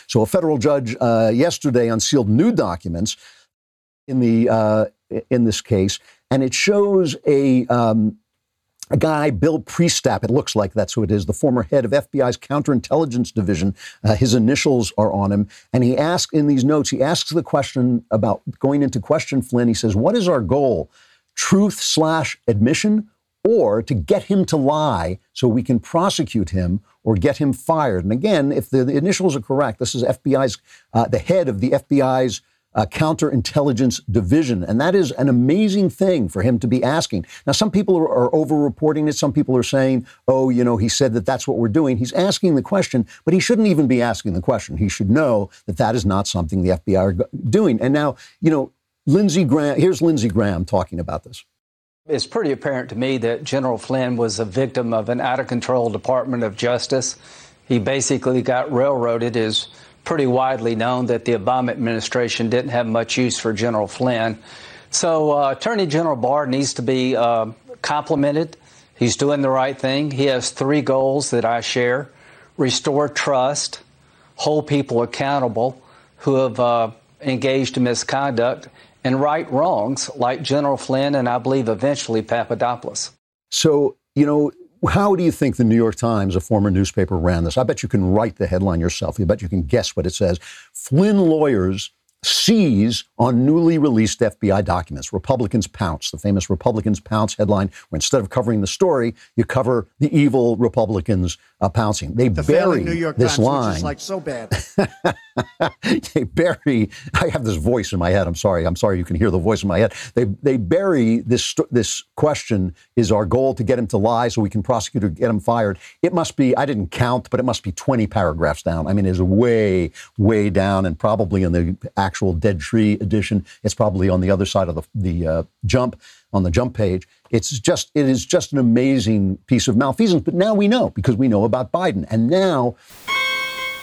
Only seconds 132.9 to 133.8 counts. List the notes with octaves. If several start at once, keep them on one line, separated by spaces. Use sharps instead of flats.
C5 C#6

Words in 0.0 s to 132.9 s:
So a federal judge uh, yesterday unsealed new documents in the uh, in this case, and it shows a. Um, a guy, Bill Priestap, it looks like that's who it is, the former head of FBI's counterintelligence division. Uh, his initials are on him. And he asks in these notes, he asks the question about going into question Flynn. He says, What is our goal? Truth slash admission or to get him to lie so we can prosecute him or get him fired. And again, if the, the initials are correct, this is FBI's, uh, the head of the FBI's uh, counterintelligence division. And that is an amazing thing for him to be asking. Now, some people are, are over reporting it. Some people are saying, oh, you know, he said that that's what we're doing. He's asking the question, but he shouldn't even be asking the question. He should know that that is not something the FBI are doing. And now, you know, Lindsey Graham, here's Lindsey Graham talking about this. It's pretty apparent to me that General Flynn was a victim of an out of control Department of Justice. He basically got railroaded. It is pretty widely known that the Obama administration didn't have much use for General Flynn. So uh, Attorney General Barr needs to be uh, complimented. He's doing the right thing. He has three goals that I share restore trust, hold people accountable who have uh, engaged in misconduct, and right wrongs like General Flynn and I believe eventually Papadopoulos. So, you know, how do you think the New York Times, a former newspaper, ran this? I bet you can write the headline yourself. I bet you can guess what it says. Flynn lawyers seize on newly released FBI documents. Republicans pounce, the famous Republicans pounce headline, where instead of covering the story, you cover the evil Republicans uh, pouncing. They the bury New York this Times, line. Which is like so bad. they bury. I have this voice in my head. I'm sorry. I'm sorry. You can hear the voice in my head. They they bury this this question. Is our goal to get him to lie so we can prosecute or get him fired? It must be. I didn't count, but it must be 20 paragraphs down. I mean, it's way way down, and probably in the actual Dead Tree edition, it's probably on the other side of the the uh, jump on the jump page. It's just it is just an amazing piece of malfeasance. But now we know because we know about Biden, and now